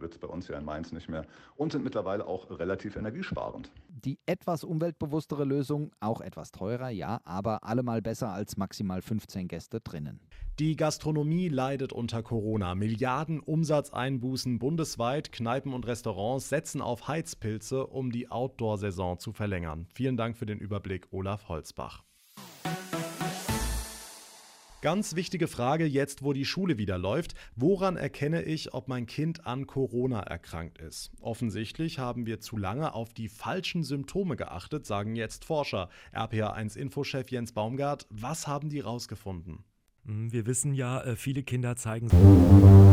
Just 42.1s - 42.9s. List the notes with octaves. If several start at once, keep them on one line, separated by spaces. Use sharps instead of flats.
F2
G2
F2
G2
G2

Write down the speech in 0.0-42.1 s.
wird es bei uns ja in Mainz nicht mehr, und sind mittlerweile auch relativ energiesparend. Die etwas umweltbewusstere Lösung, auch etwas teurer, ja, aber allemal besser als maximal 15 Gäste drinnen. Die Gastronomie leidet unter Corona. Milliarden Umsatzeinbußen bundesweit. Kneipen und Restaurants setzen auf Heizpilze, um die Outdoor-Saison zu verlängern. Vielen Dank für den Überblick, Olaf Holzbach. Ganz wichtige Frage jetzt, wo die Schule wieder läuft. Woran erkenne ich, ob mein Kind an Corona erkrankt ist? Offensichtlich haben wir zu lange auf die falschen Symptome geachtet, sagen jetzt Forscher. RPA1-Infochef Jens Baumgart, was haben die rausgefunden? Hm, wir wissen ja, äh, viele Kinder zeigen